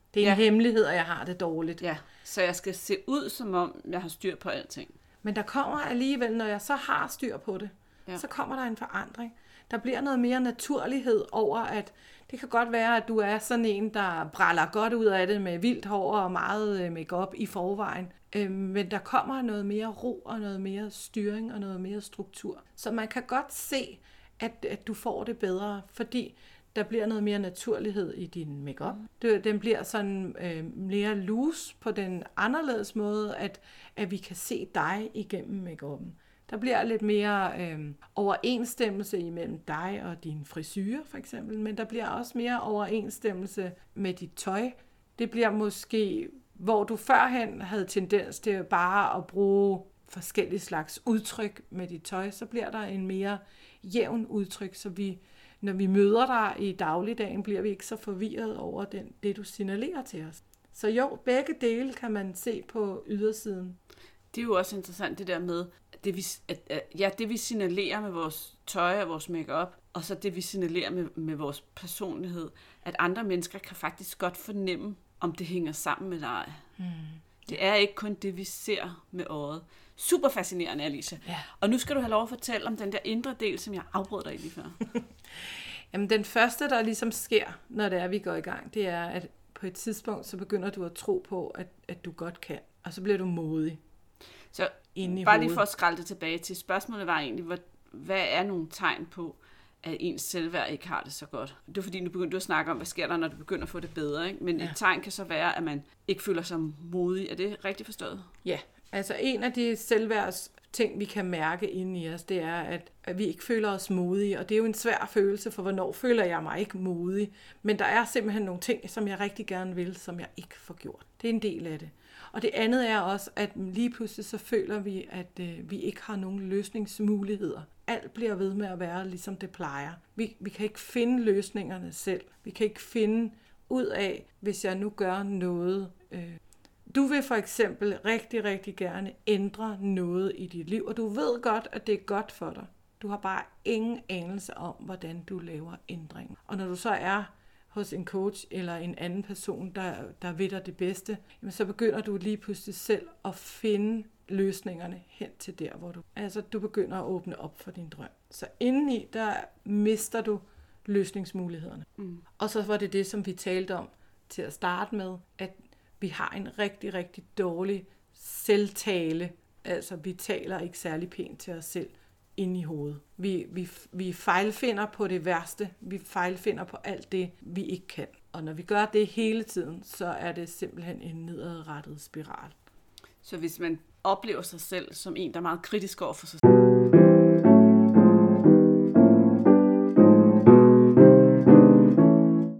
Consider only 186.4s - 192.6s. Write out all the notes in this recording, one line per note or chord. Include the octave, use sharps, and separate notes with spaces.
B2 G3 B3
E3 G3 C4
A2 F#3 A3 C#4
A2 F3 G#3 C4
D#3 G3 B3
A2 F3 A#3 C#4 E4
G3 B3 D4 G4
A2 F3 G#3 C4 D#4
B2 G#3 B3
C3 D#3 G3 C4
C3 D#3 G#3 B3 D4
E3 A3 C#4